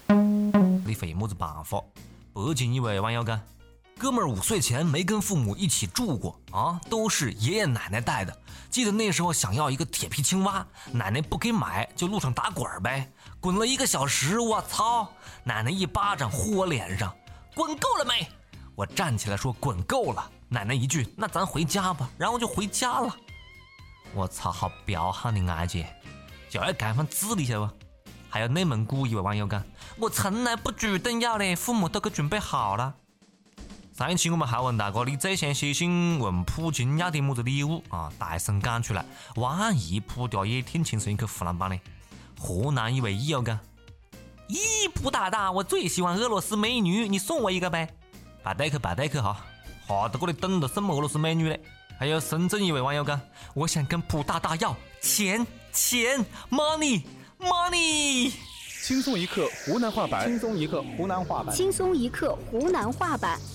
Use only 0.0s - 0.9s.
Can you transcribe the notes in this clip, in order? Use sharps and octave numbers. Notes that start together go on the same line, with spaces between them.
G#3
G#3
F#3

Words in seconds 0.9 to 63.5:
你会有么子办法？北京一位网友讲：哥们儿五岁前没跟父母一起住过啊，都是爷爷奶奶带的。记得那时候想要一个铁皮青蛙，奶奶不给买，就路上打滚儿呗，滚了一个小时，我操！奶奶一巴掌呼我脸上，滚够了没？我站起来说滚够了。奶奶一句那咱回家吧，然后就回家了。我操，好彪悍的爱姐，就要这样治理下吧。还有内蒙古一位网友讲：“我从来不主动要的，父母都给准备好了。”上一期我们还问大哥：“你最想写信问普京要点么子礼物啊？”大声讲出来，万一普嗲也听轻松一刻湖南版呢？河南一位益友讲：“咦，普大大，我最喜欢俄罗斯美女，你送我一个呗？”排队去，排队去哈！哈在这里等着送俄罗斯美女嘞。还有深圳一位网友讲：“我想跟普大大要钱钱 money。” Money，轻松一刻湖南话版，轻松一刻湖南话版，轻松一刻湖南话版，